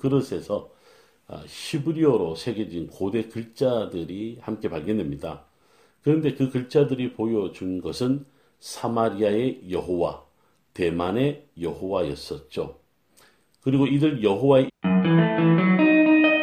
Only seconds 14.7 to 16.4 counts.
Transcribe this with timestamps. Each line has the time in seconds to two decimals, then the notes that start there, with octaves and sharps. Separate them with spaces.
14.84 F#2
15.05 E3
15.18 A3
15.38 E3
15.58 F#3
15.79 D#4
16.06 D#4
16.24 D#5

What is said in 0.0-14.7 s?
그릇에서 아, 시브리어로 새겨진 고대 글자들이 함께 발견됩니다. 그런데 그 글자들이 보여준 것은 사마리아의 여호와, 대만의 여호와였었죠. 그리고 이들 여호와의